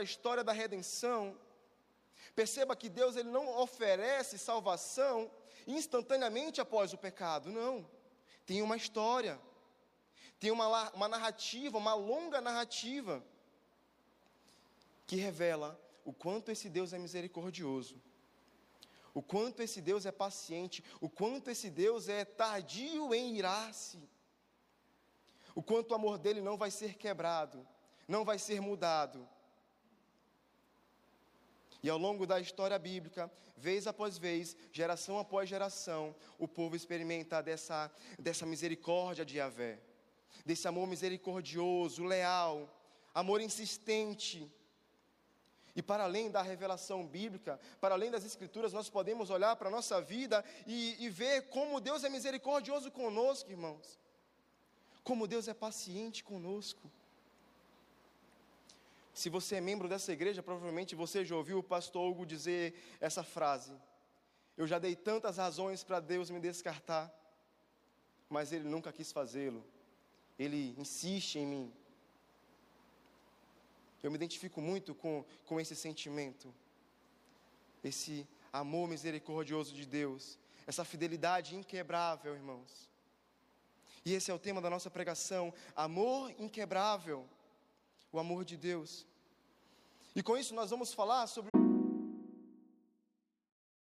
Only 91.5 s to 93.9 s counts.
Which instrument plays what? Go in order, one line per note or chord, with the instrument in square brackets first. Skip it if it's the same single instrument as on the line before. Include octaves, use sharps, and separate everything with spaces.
[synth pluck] G3 A3 B3 D#4 F4 F#4